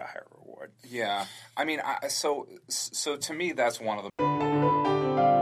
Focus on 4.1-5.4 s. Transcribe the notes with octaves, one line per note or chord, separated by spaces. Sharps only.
D3 B4 B5
D3
A4 A5
D3
B4 B5
D3
D3 G4 G5
C4
G3 F4 F5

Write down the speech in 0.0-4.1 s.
a higher reward Yeah, I mean, I, so so to me, that's one of the